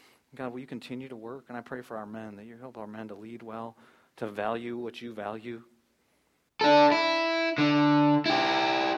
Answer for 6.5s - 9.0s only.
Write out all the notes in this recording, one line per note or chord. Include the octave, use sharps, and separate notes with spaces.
D4 A4
E4
D3
E4 G4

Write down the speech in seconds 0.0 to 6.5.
God, will you continue to work? And I pray for our men that you help our men to lead well, to value what you value.